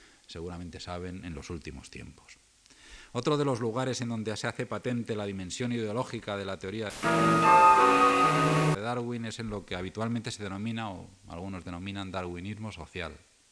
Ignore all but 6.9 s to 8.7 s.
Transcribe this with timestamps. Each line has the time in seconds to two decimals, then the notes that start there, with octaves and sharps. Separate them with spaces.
7.04 A#2 E3 E4 A#4 D6 D#6
7.44 G4 C5 D5 A5
7.78 C#4 F#4 B4
8.24 D3 D#3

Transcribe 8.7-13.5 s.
de Darwin es en lo que habitualmente se denomina, o algunos denominan, darwinismo social,